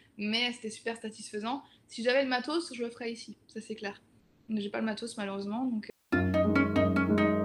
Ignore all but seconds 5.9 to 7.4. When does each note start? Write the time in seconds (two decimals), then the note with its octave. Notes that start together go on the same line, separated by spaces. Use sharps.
6.12 F#2 F4
6.34 D#4
6.44 D#3 G#3
6.55 C#4
6.75 F#2 D#4
6.96 C#4
7.07 D#3 G#3
7.18 D#4